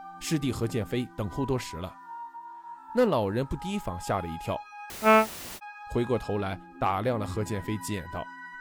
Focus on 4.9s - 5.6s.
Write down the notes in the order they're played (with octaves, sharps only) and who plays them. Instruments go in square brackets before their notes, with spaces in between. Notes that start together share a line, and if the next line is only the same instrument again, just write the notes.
[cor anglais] A3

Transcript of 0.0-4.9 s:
师弟何建飞等候多时了。”那老人不提防，吓了一跳，